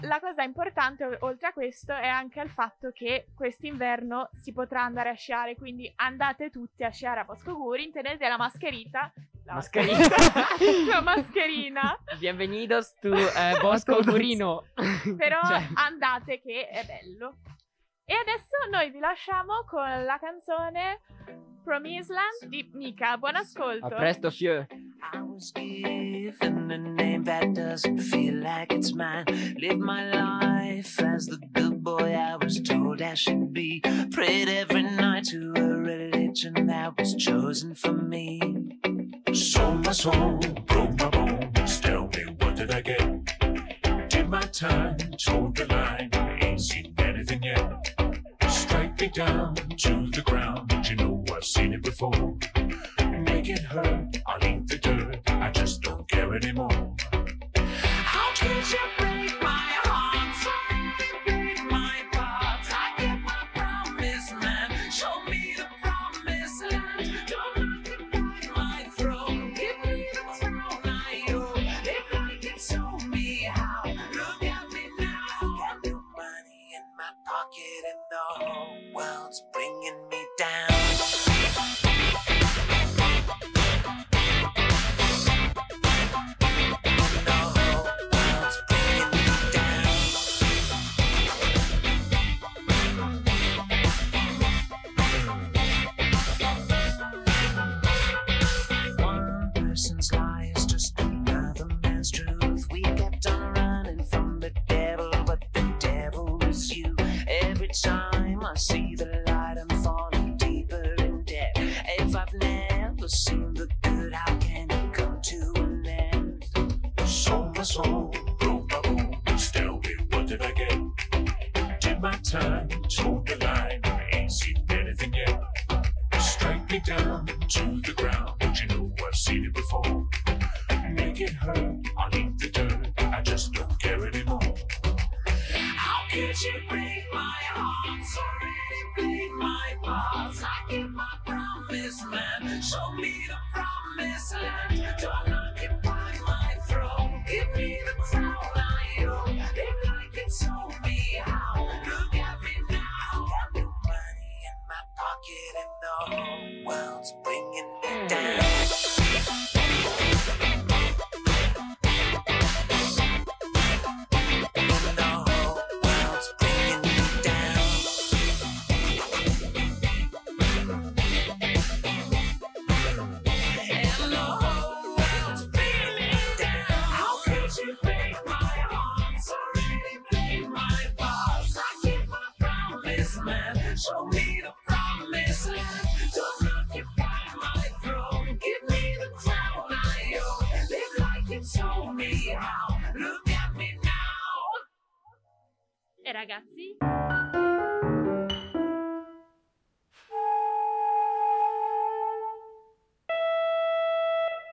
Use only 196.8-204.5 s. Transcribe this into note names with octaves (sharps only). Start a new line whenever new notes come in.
D2
F#6
F4
G#4
D#2
G3
F#7
E4
A4 G#5
E5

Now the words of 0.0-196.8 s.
la cosa importante, oltre a questo, è anche il fatto che quest'inverno si potrà andare a sciare, quindi andate tutti a sciare a Bosco Gurin, tenete la mascherita. La Mascherina. la mascherina. Bienvenidos tu eh, Bosco Gurino. Però Cioè, andate che è bello. E adesso noi vi lasciamo con la canzone Promise Land di Mika. Buon ascolto. a presto, fieu. I was given a name that doesn't feel like it's mine. Live my life as the good boy I was told I should be. Prayed every night to a religion that was chosen for me. Sold my soul, broke my bones. Tell me, what did I get? Did my time, told the line. Ain't seen anything yet. Strike me down to the ground. You know I've seen it before. Make it hurt, ragazzi,